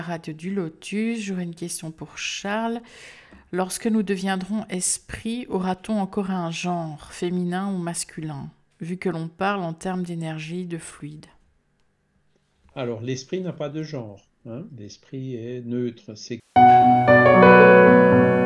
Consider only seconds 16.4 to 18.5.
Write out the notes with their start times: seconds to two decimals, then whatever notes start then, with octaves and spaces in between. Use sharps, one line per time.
16.56 B2 F#5
16.82 B2
17.08 B2 D5
17.26 C#5
17.34 F#3
17.42 B4
17.59 A3
17.86 B2
18.12 B2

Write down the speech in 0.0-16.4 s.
radio du Lotus. J'aurais une question pour Charles. Lorsque nous deviendrons esprit, aura-t-on encore un genre, féminin ou masculin, vu que l'on parle en termes d'énergie, de fluide? Alors, l'esprit n'a pas de genre. Hein. L'esprit est neutre. C'est